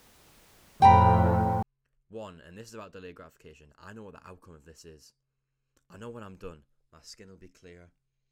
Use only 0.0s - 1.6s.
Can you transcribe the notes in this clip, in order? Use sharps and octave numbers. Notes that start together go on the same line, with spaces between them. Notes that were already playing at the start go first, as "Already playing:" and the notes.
F2 A2 G5 A#5 B5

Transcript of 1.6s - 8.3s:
One, and this is about delayed gratification, I know what the outcome of this is. I know when I'm done, my skin will be clearer,